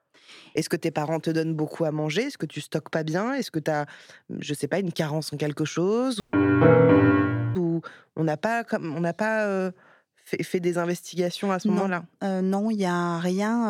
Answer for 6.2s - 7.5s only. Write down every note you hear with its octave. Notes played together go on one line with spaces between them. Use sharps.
G2 B2
E3 A#3 C#4 E4
G2 A#2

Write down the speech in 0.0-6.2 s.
Est-ce que tes parents te donnent beaucoup à manger? Est-ce que tu stockes pas bien? Est-ce que tu as, je sais pas, une carence en quelque chose?